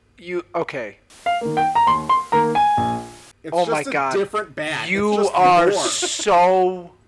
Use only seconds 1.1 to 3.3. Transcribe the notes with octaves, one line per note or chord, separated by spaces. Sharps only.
F5
D#3 A#3
G5
A#5
D#2 C6
C6
D#3 A#3 A#5
G#5
A#1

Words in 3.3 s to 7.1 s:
It's oh just my a god. different bad. You are more. so